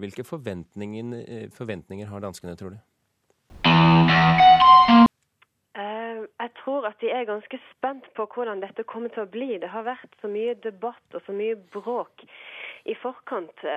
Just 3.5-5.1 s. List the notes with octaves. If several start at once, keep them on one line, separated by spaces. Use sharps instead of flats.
E2
E2
F#5
C6
A#3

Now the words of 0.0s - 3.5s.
Hvilke forventninger, eh, har danskene, tror du?